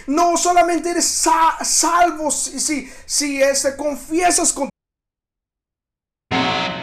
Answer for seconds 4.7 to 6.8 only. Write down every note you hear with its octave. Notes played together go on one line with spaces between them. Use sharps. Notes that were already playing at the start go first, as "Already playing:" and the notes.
B1 C3 F3 C#5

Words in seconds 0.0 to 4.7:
no solamente eres salvo si, si este, confiesas con